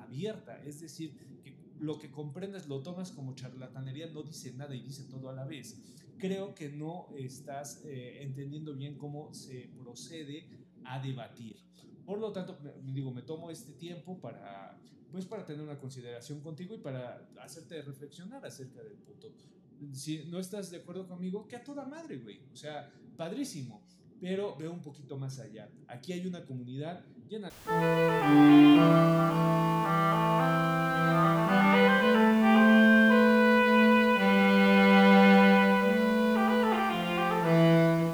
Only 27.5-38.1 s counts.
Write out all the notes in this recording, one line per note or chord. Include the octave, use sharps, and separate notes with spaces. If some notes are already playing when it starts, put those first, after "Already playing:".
E3 A4
B4
B4
A4
D3 G4
G4
F4
F4
E3 G3
G3
G3
E3 A3
E3 G3
A3
C4
E3
F3
G3
A3
G3 B3
D4
B4
C5
A3 B4
A4
G4
C5
B4
A3
G3 B4
A3 B4
G4
B4
A4
F4
G4
F3 F4
F4
G4
A4
E3 B4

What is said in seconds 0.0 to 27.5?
abierta, es decir, que lo que comprendes lo tomas como charlatanería, no dice nada y dice todo a la vez, creo que no estás entendiendo bien cómo se procede a debatir. Por lo tanto, me, digo, me tomo este tiempo para, pues, para tener una consideración contigo y para hacerte reflexionar acerca del punto. Si no estás de acuerdo conmigo, que a toda madre, güey. O sea, padrísimo. Pero veo un poquito más allá. Aquí hay una comunidad llena